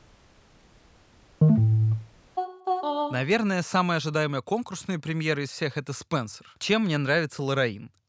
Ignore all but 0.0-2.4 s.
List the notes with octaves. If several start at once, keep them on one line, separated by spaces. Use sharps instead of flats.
D#3
A3
A2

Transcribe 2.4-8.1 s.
Наверное, самая ожидаемая конкурсная премьера из всех— это «Спенсер». Чем мне нравится Лораин?